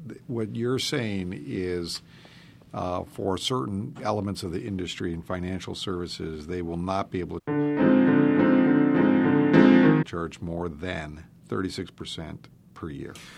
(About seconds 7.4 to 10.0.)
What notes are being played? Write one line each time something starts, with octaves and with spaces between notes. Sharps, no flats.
D3
F3 G#3 C4 D#4
D3
F3 G#3 C4 D#4
D3
F3 G#3 C4 D#4
D3
F3 G#3 C4 D#4
D#3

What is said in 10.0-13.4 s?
to charge more than 36 percent per year.